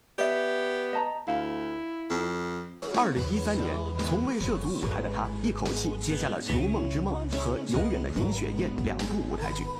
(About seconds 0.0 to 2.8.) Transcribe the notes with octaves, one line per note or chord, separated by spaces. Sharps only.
B3 G4 D5 E5
D#5 A5 A#5
D2 E4 F5
F2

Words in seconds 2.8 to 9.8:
二零一三年，从未涉足舞台的他，一口气接下了《如梦之梦》和《永远的尹雪艳》两部舞台剧，